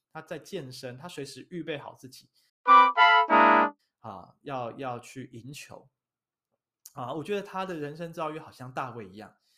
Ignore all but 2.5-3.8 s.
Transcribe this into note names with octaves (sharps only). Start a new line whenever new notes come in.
C4 B4 B5 D6
A4 F5 B5
G#3 A#3 D4 E4 A#5 D#6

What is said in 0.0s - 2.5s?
他在健身，他随时预备好自己